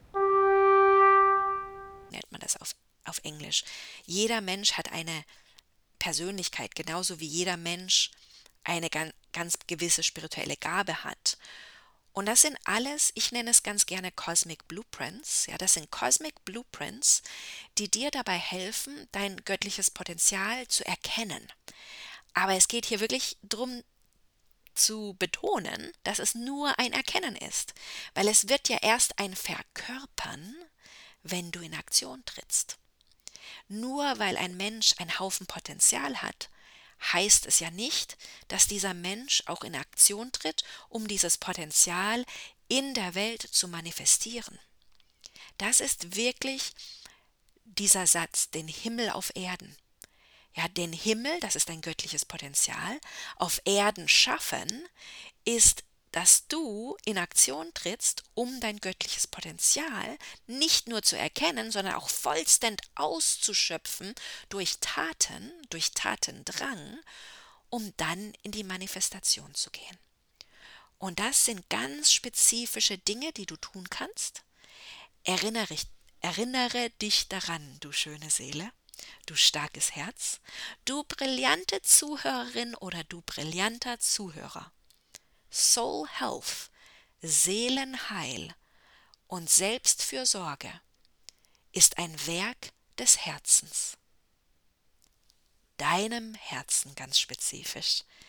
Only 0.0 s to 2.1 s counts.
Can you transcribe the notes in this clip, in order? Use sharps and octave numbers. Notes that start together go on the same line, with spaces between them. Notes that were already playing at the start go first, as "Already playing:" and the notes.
G4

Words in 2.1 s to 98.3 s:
nennt man das auf, auf Englisch. Jeder Mensch hat eine Persönlichkeit, genauso wie jeder Mensch eine ganz, gewisse spirituelle Gabe hat. Und das sind alles, ich nenne es ganz gerne Cosmic Blueprints. Ja, das sind Cosmic Blueprints, die dir dabei helfen, dein göttliches Potenzial zu erkennen. Aber es geht hier wirklich darum zu betonen, dass es nur ein Erkennen ist, weil es wird ja erst ein Verkörpern, wenn du in Aktion trittst. Nur weil ein Mensch einen Haufen Potenzial hat, heißt es ja nicht, dass dieser Mensch auch in Aktion tritt, um dieses Potenzial in der Welt zu manifestieren. Das ist wirklich dieser Satz, den Himmel auf Erden. Ja, den Himmel, das ist ein göttliches Potenzial, auf Erden schaffen, ist dass du in Aktion trittst, um dein göttliches Potenzial nicht nur zu erkennen, sondern auch vollstend auszuschöpfen durch Taten, durch Tatendrang, um dann in die Manifestation zu gehen. Und das sind ganz spezifische Dinge, die du tun kannst. Erinnere, erinnere dich daran, du schöne Seele, du starkes Herz, du brillante Zuhörerin oder du brillanter Zuhörer. Soul Health, Seelenheil und Selbstfürsorge ist ein Werk des Herzens. Deinem Herzen ganz spezifisch.